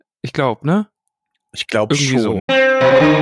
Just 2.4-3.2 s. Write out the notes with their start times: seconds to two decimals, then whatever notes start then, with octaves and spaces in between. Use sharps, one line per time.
2.49 C4
2.81 B2
2.91 C3
3.00 D3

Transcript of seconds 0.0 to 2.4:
Ich glaube, ne? Ich glaube schon, so.